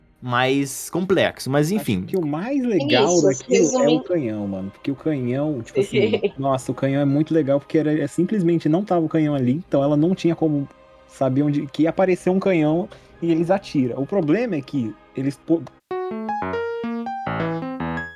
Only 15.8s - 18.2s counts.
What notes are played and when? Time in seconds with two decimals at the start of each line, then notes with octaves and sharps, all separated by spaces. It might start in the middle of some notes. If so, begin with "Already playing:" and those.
15.91 F#4
16.11 A3
16.29 G#5
16.42 F#2
16.53 A#4
16.84 A#3
17.06 G5
17.26 A1
17.40 E3
17.62 C4
17.80 E2
17.97 G#6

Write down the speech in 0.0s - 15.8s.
mais complexo, mas enfim. Acho que o mais legal Isso, daquilo é resumindo- o canhão, mano. Porque o canhão, tipo assim, nossa, o canhão é muito legal porque era é, simplesmente não tava o canhão ali, então ela não tinha como saber onde que ia aparecer um canhão e eles atiram. O problema é que eles pô-